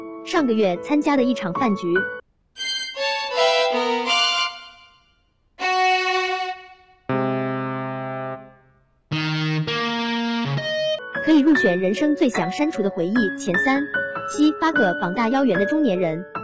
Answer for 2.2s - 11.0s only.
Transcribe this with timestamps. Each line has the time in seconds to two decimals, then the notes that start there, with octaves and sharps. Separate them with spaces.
2.60 G6 C7
2.96 C#5 A5
3.35 B4 E5 F5 G5 E6
3.73 B3 A#4
4.05 F5 C6 D6 F6 F#6
5.60 F#4
7.09 C3 G#3
9.12 D#3
9.68 A#3
10.45 C#3
10.57 D#5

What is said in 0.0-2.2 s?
上个月参加的一场饭局，